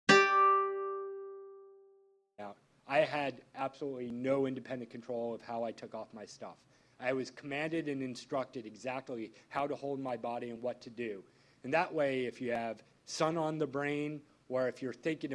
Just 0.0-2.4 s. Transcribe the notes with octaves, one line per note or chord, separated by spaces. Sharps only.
G4 D5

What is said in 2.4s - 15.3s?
out, I had absolutely no independent control of how I took off my stuff. I was commanded and instructed exactly how to hold my body and what to do. And that way, if you have sun on the brain, or if you're thinking